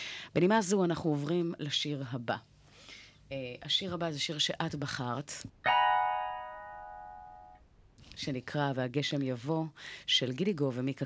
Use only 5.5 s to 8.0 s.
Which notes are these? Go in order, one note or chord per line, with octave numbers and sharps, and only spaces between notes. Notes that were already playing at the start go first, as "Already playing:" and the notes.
D#5 F#5 G#5 A#5 B5